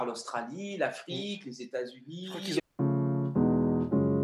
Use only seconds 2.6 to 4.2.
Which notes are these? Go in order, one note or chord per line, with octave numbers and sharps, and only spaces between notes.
C#3 F3 A3
E2 B2 G#3 B3 D#4
F#2 C#3 F3 G#3 C#4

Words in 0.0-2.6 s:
l'Australie, l'Afrique, les États-Unis. Je crois qu'ils